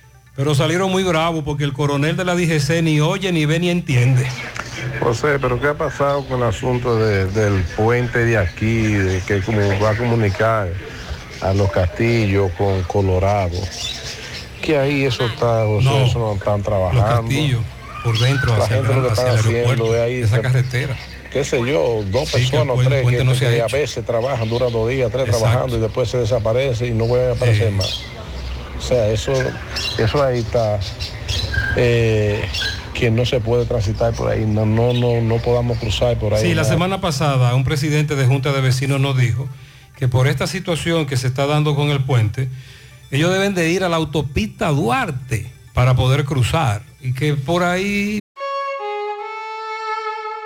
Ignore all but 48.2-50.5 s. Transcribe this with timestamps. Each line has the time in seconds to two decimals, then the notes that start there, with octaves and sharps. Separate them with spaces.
48.38 C#5
48.80 G#4
49.22 A4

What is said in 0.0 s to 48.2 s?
Pero salieron muy bravos porque el coronel de la DGC ni oye, ni ve, ni entiende. José, pero ¿qué ha pasado con el asunto de- del puente de aquí, de que como va a comunicar a los castillos con Colorado? Que ahí eso está, José, No, eso no están trabajando. Los castillos por dentro La hacia, gente lo que está haciendo es ahí, esa se- carretera. qué sé yo, dos Sí, personas, puente- tres, que, no a veces trabajan, duran dos días, tres Exacto. trabajando y después se desaparece y no vuelven a aparecer más. O sea, eso, eso ahí está, eh, que no se puede transitar por ahí, no, no, no, no podamos cruzar por ahí. Sí, la nada. semana pasada un presidente de Junta de Vecinos nos dijo que por esta situación que se está dando con el puente, ellos deben de ir a la autopista Duarte para poder cruzar y que por ahí